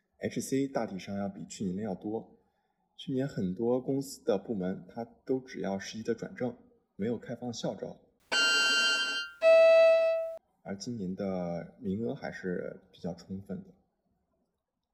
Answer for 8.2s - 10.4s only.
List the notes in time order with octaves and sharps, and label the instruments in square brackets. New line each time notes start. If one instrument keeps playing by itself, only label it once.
[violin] F6 G6
E5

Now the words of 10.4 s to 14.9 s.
而今年的名额还是比较充分的。